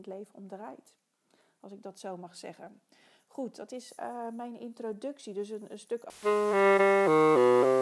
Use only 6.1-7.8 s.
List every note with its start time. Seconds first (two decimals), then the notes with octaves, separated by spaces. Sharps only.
6.25 G#3
6.52 G3
6.79 G3
7.08 D#3
7.36 B2
7.63 C3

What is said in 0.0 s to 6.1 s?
het leven om draait. Als ik dat zo mag zeggen. Goed, dat is uh, mijn introductie. Dus een, stuk